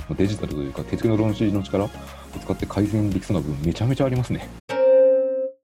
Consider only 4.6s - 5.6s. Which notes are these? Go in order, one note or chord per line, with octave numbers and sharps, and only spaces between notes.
C4 C#4 A#4